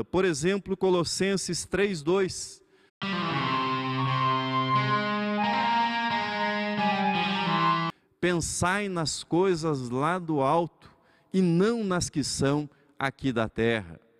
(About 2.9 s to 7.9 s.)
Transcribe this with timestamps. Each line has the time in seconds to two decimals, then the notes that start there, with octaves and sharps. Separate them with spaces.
3.03 G3
3.13 F3
3.22 E3
3.31 C#3 C#6
3.40 C3 C6
3.98 C#6
4.07 C3 C6
4.75 G#3
5.37 G#5
5.43 A#3 A#5
5.53 C4
5.63 A#3
6.11 G#3
6.78 G3 G#5
6.91 G5
7.04 G#5
7.15 F3
7.23 G3
7.35 A#5
7.46 E3 C6